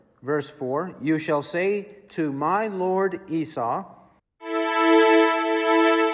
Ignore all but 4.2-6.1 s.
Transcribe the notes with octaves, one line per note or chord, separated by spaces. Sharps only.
E4 A4
E4 A4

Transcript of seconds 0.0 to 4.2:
Verse 4 You shall say to my Lord Esau,